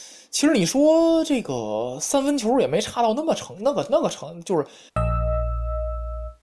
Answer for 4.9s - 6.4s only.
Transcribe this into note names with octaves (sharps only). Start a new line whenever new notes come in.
A#1 D#5 E6